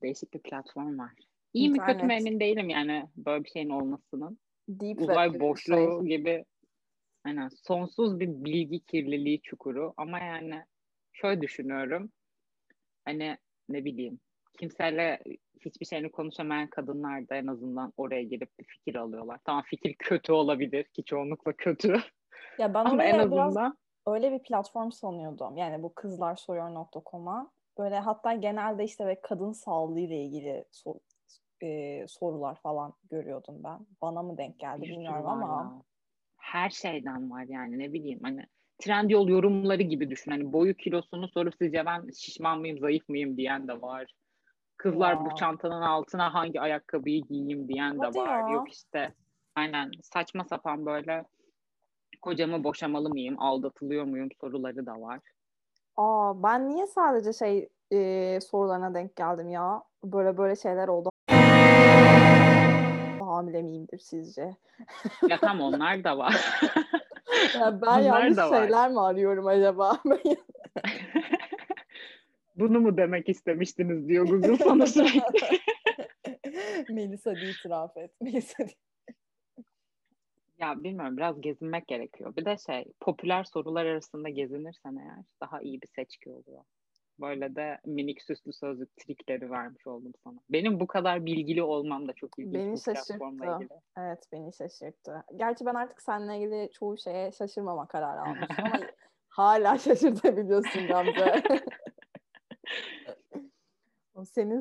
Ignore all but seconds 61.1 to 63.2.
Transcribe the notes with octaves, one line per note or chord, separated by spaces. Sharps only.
A#2 E3 B3 C4 D#4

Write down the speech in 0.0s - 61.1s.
değişik bir platform var. İyi mi kötü mü emin değilim yani böyle bir şeyin olmasının. Deep Uzay boşluğu şey. gibi aynen sonsuz bir bilgi kirliliği çukuru ama yani şöyle düşünüyorum. Hani ne bileyim kimseyle hiçbir şeyini konuşamayan kadınlar da en azından oraya gelip bir fikir alıyorlar. Tamam fikir kötü olabilir ki çoğunlukla kötü. Ya ben Ama en azından öyle bir platform sanıyordum. Yani bu kızlarsoruyor.com'a böyle hatta genelde işte ve kadın sağlığı ile ilgili sor, e, sorular falan görüyordum ben. Bana mı denk geldi bir bilmiyorum ama ya. her şeyden var yani ne bileyim hani trend yol yorumları gibi düşün. Hani boyu kilosunu sorup sizce ben şişman mıyım zayıf mıyım diyen de var. Kızlar ya. bu çantanın altına hangi ayakkabıyı giyeyim diyen Hadi de var. Ya. Yok işte aynen saçma sapan böyle kocamı boşamalı mıyım, aldatılıyor muyum soruları da var. Aa ben niye sadece şey e, sorularına denk geldim ya? Böyle böyle şeyler oldu